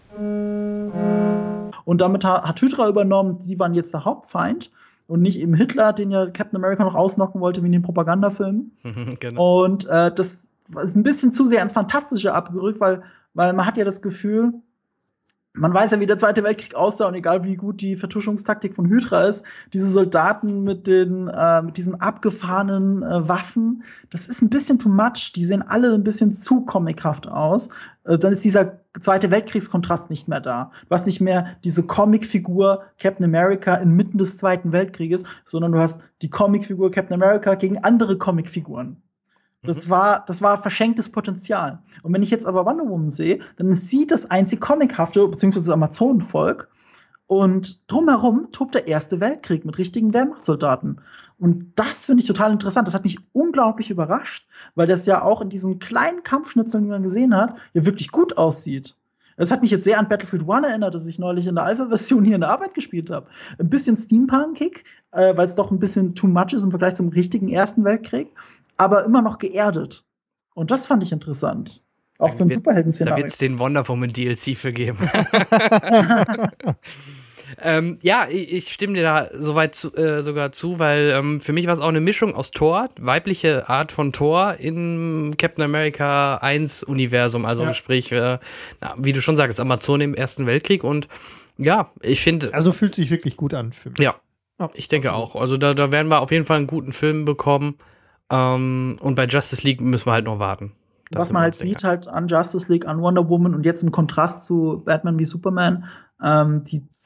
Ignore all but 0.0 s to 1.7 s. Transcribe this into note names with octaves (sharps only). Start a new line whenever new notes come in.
G#3
F3 G#3